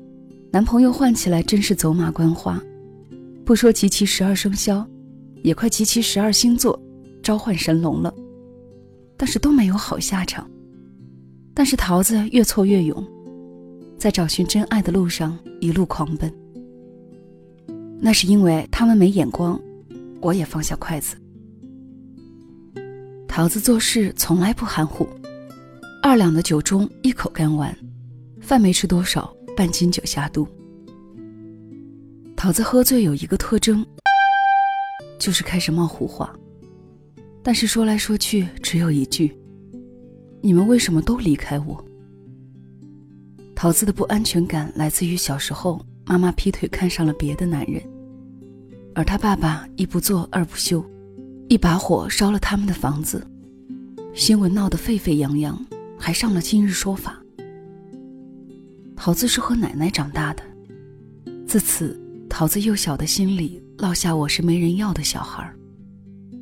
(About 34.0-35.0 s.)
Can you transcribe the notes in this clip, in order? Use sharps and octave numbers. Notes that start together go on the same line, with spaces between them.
G5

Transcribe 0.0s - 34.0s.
男朋友换起来真是走马观花，不说集齐十二生肖。也快集齐十二星座，召唤神龙了，但是都没有好下场。但是桃子越挫越勇，在找寻真爱的路上一路狂奔。那是因为他们没眼光，我也放下筷子。桃子做事从来不含糊，二两的酒盅一口干完，饭没吃多少，半斤酒下肚。桃子喝醉有一个特征，